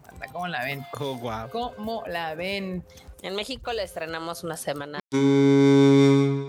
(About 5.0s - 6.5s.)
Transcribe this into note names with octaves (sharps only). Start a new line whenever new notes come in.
C#3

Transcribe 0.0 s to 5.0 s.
Banda, ¿cómo la ven? Oh, guau. ¿Cómo la ven? En México le estrenamos una semana.